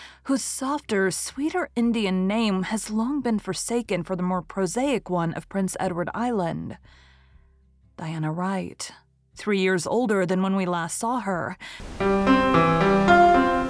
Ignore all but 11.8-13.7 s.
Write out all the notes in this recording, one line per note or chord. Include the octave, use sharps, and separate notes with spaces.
G3
C4
E3
G3
F4
C4